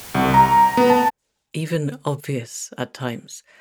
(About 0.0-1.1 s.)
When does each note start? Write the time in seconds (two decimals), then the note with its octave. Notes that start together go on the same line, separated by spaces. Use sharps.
0.15 C2
0.34 A#5
0.77 B3
0.90 A5